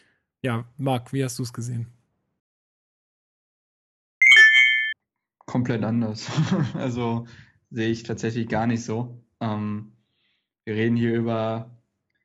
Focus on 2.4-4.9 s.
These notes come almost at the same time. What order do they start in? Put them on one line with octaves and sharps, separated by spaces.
C7 C#7 G7 A6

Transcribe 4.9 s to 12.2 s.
Komplett anders. also sehe ich tatsächlich gar nicht so. Ähm, wir reden hier über